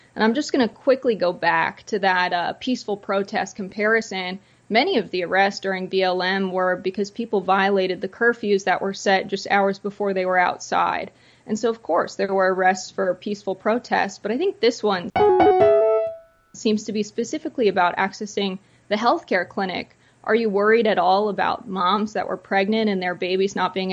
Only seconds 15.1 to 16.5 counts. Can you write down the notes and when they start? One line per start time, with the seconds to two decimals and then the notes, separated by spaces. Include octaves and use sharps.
15.16 F#5
15.19 G#4 G#5
15.29 F#4
15.40 E4 F#5
15.46 G#4
15.51 F#4
15.60 G#4 E5
15.81 A4